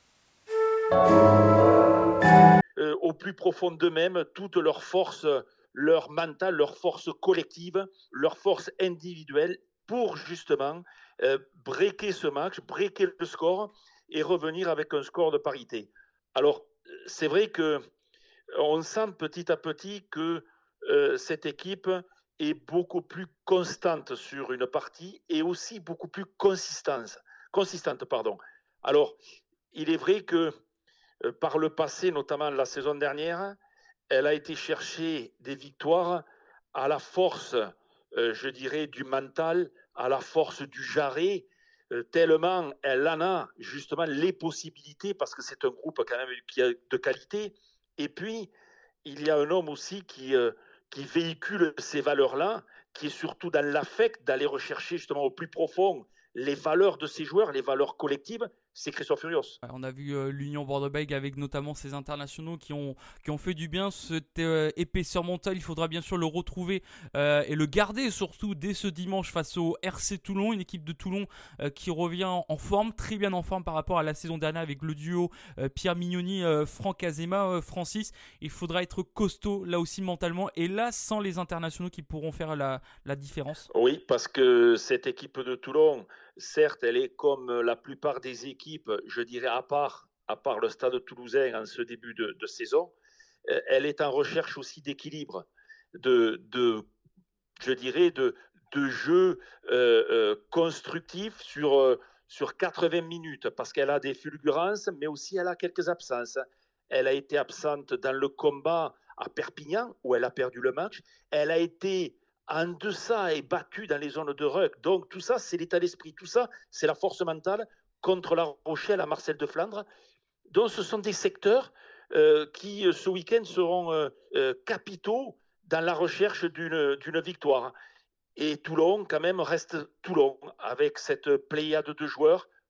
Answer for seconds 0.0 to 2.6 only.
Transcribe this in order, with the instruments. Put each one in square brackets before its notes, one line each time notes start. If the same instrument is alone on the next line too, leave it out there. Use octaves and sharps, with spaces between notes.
[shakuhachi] A4
[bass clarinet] F3 [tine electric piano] C#5 [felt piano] E5 F#5
[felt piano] G#2 A4 [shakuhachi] E4
[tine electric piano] A4 C#5 [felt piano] B4 D5 F5
[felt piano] D#3 G3 [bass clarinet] E3 [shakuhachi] F#5 [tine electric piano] G#5 A6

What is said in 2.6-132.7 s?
euh, au plus profond d'eux-mêmes, toute leur force leur mental, leur force collective, leur force individuelle pour justement euh, breaker ce match, breaker le score et revenir avec un score de parité. Alors, c'est vrai que on sent petit à petit que euh, cette équipe est beaucoup plus constante sur une partie et aussi beaucoup plus consistante. consistante pardon. Alors, il est vrai que euh, par le passé, notamment la saison dernière, elle a été chercher des victoires à la force, euh, je dirais, du mental, à la force du jarret, euh, tellement elle en a justement les possibilités, parce que c'est un groupe quand même qui a de qualité. Et puis, il y a un homme aussi qui, euh, qui véhicule ces valeurs-là, qui est surtout dans l'affect, d'aller rechercher justement au plus profond les valeurs de ces joueurs, les valeurs collectives, c'est Christophe Furios. On a vu euh, l'Union Bordeaux-Bègles avec notamment ces internationaux qui ont qui ont fait du bien. Cette euh, épaisseur mentale, il faudra bien sûr le retrouver euh, et le garder surtout dès ce dimanche face au RC Toulon, une équipe de Toulon qui revient en forme, très bien en forme par rapport à la saison dernière avec le duo Pierre Mignoni, Franck Azema, Francis. Il faudra être costaud là aussi mentalement et là sans les internationaux qui pourront faire la, la différence. Oui, parce que cette équipe de Toulon, certes, elle est comme la plupart des équipes je dirais, à part, à part le stade toulousain en ce début de, saison, euh, elle est en recherche aussi d'équilibre, de, de, je dirais, de, de jeu euh, euh, constructif sur, sur 80 minutes, parce qu'elle a des fulgurances, mais aussi elle a quelques absences. Elle a été absente dans le combat à Perpignan, où elle a perdu le match. Elle a été en deçà et battue dans les zones de ruck. Donc tout ça, c'est l'état d'esprit. Tout ça, c'est la force mentale contre La Rochelle à Marcel de Flandre. Donc ce sont des secteurs euh, qui, euh, ce week-end, seront euh, capitaux dans la recherche d'une victoire. Et Toulon, quand même, reste Toulon, avec cette pléiade de joueurs